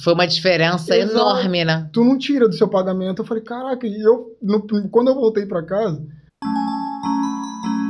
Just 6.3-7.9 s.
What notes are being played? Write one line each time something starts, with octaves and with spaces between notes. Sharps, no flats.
F#3 A3 C#4 A5
G#5
A5
F#3 A3 C#4 A#5
B5
B5
F#3 A3 C#4 A#5